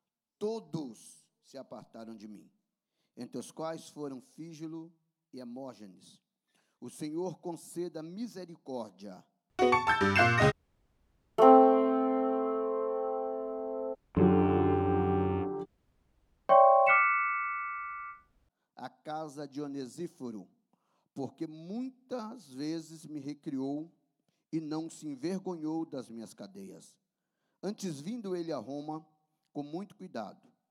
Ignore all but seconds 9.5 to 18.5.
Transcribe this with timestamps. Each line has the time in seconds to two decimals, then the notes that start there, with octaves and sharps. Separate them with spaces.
9.59 B3 F#4
9.72 A5 C#6 C#7
9.87 A5 E6 G6 A6
10.01 G2
10.16 A#2 F5 F#6 G6 C7 E7
10.38 C#2 G#3 D#5 D#6 A#6
11.38 A3 C4
14.17 F#2 D3 F3 F#3 G4
16.49 C#5 D5 E5 G5 C6 C#6
16.86 D6 F6 F#6 B6 C#7 E7